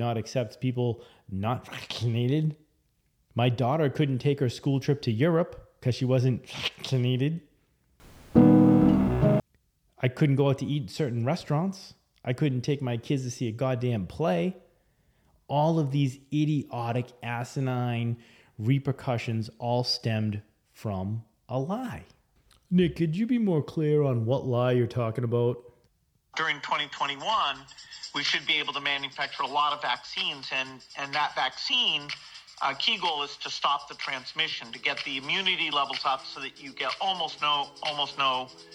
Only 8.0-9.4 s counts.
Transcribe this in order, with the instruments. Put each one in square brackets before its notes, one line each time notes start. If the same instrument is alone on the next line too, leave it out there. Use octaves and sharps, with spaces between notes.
[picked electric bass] A#2 G3 [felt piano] D#3 B3
[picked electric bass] E1 G3 C4
B1
[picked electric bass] C3 D#3 G#3 [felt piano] D#5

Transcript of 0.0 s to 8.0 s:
not accept people not vaccinated. My daughter couldn't take her school trip to Europe because she wasn't vaccinated.